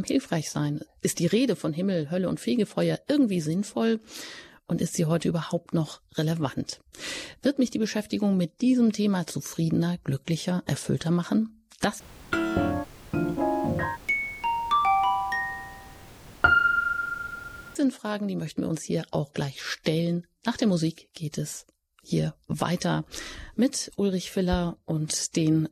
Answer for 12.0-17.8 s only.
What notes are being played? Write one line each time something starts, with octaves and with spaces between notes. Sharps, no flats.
F#3 A3 E4 F6
F2 G#2 C3 D4 C#5 F5
D2 E3 F3 D4 F6 D#7
C#4 E4 F4 C#5 D#5 G#5
G#1 F2
A#5 C6 G6 G#6 A#6
C#7
A#5
D6
G5
B5
A#6
F6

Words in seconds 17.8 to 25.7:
sind Fragen, die möchten wir uns hier auch gleich stellen. Nach der Musik geht es hier weiter mit Ulrich Filler und den